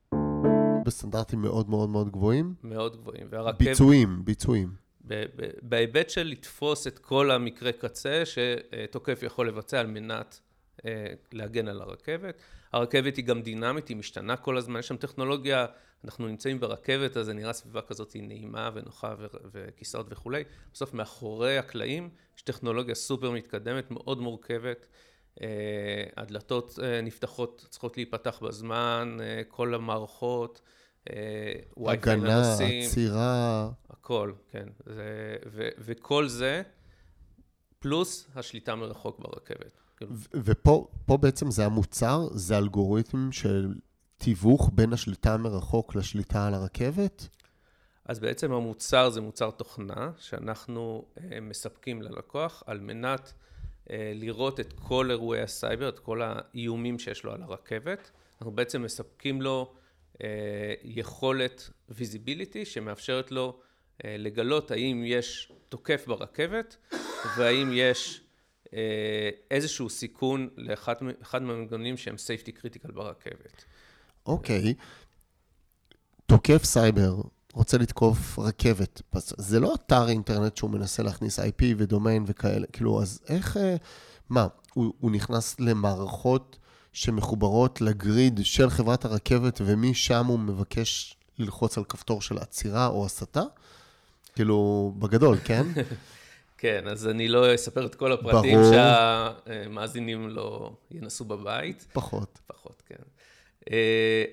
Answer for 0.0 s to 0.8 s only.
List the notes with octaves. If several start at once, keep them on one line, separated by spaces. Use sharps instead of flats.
D2
D3 A3 E4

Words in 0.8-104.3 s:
בסטנדרטים מאוד מאוד מאוד גבוהים. מאוד גבוהים. והרכב... ביצועים, ביצועים. בהיבט של לתפוס את כל המקרה קצה שתוקף יכול לבצע על מנת אה, להגן על הרכבת. הרכבת היא גם דינמית, היא משתנה כל הזמן, יש שם טכנולוגיה, אנחנו נמצאים ברכבת, אז זה נראה סביבה כזאת נעימה ונוחה וכיסאות וכולי. בסוף מאחורי הקלעים יש טכנולוגיה סופר מתקדמת, מאוד מורכבת. אה, הדלתות אה, נפתחות, צריכות להיפתח בזמן, כל המערכות. הגנה, עצירה. הכל, כן. זה, ו, וכל זה, פלוס השליטה מרחוק ברכבת. כאילו. ופה בעצם זה המוצר, זה אלגוריתם של תיווך בין השליטה מרחוק לשליטה על הרכבת? אז בעצם המוצר זה מוצר תוכנה שאנחנו אה, מספקים ללקוח על מנת אה, לראות את כל אירועי הסייבר, את כל האיומים שיש לו על הרכבת. אנחנו בעצם מספקים לו אה, יכולת visibility שמאפשרת לו לגלות האם יש תוקף ברכבת והאם יש אה, איזשהו סיכון לאחד מהמנגנונים שהם safety critical ברכבת. אוקיי, תוקף סייבר רוצה לתקוף רכבת, זה לא אתר אינטרנט שהוא מנסה להכניס IP ודומיין וכאלה, כאילו, אז איך, אה, מה, הוא, הוא נכנס למערכות שמחוברות לגריד של חברת הרכבת ומשם הוא מבקש ללחוץ על כפתור של עצירה או הסטה? כאילו, בגדול, כן? כן, אז אני לא אספר את כל הפרטים ברור. שהמאזינים לא ינסו בבית. פחות. פחות, כן. אה,